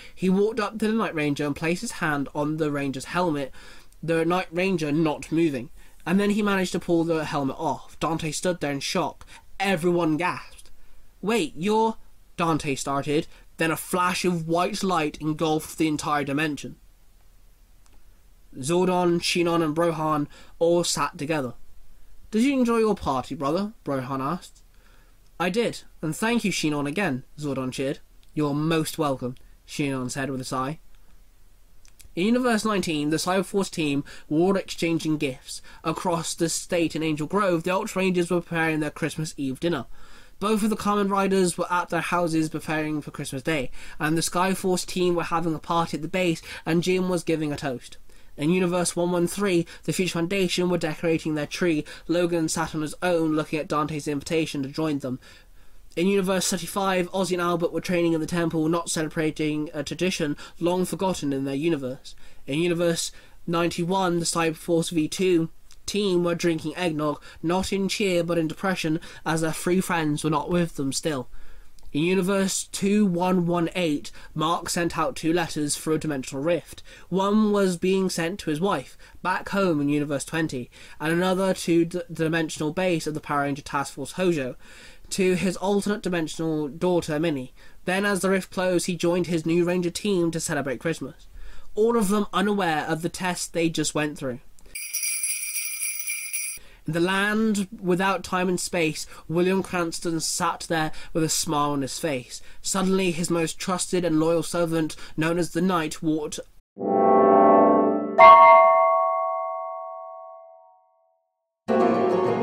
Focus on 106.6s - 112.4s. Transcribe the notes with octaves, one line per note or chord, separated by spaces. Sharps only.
B1 G2 C3 A3 D4 G4
E5 F#5 A#5 C#6 C7
G3 A3 A#3 C4 F#4 G4
F3 C#4 E4 F4 C#5 D5
G3 F#4
F#3 G#3 G#4 A4 C5 C#5
C#3 E3 F#3 G#3 A#3 G#4